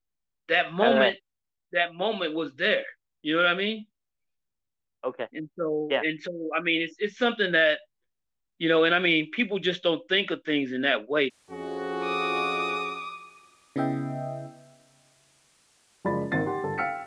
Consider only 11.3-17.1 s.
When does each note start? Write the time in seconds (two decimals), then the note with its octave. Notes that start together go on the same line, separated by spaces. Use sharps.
11.50 F2 F3 C#4 F#4 G#4
12.03 D6 D#6
13.76 C#3 B3 E4 D#5 E5 G5
16.05 F#1 F3 G#3 D5 B5 A6
16.32 G#1 A#3 C4 A6 C7
16.46 G4 F#5 C6
16.63 G1 A4 A5
16.78 F5 G5 E6 F6 B6 C#7